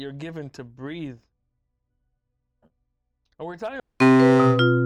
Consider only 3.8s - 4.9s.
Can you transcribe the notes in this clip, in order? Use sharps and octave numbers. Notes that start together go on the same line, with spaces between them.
C3 C4
B4
B2
F4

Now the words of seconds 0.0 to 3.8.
you're given to breathe. And we were talking